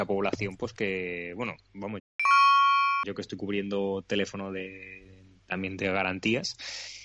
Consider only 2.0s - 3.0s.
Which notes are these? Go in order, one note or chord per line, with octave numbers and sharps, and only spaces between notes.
D7
C#6
F6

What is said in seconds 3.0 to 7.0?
yo que estoy cubriendo teléfono de también de garantías,